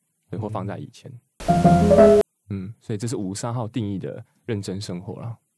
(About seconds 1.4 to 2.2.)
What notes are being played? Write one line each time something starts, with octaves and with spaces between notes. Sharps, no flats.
F2 F5
F2 F5
G#3
D5
G#3 E5